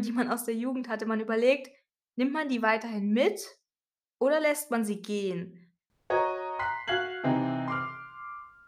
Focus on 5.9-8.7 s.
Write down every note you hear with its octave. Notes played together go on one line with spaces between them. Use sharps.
F#4 C#5 D#5 A#5
A#5 C6 F#6 B6 C7
F#4 F5 F#6 G#6 C7 F#7
C3 E3 C4 D#4
C6 D6 F6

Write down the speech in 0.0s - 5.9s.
die man aus der Jugend hatte. Man überlegt, nimmt man die weiterhin mit oder lässt man sie gehen?